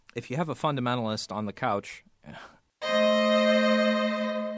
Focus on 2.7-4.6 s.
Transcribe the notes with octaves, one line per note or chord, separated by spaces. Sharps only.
A3 C5 D#5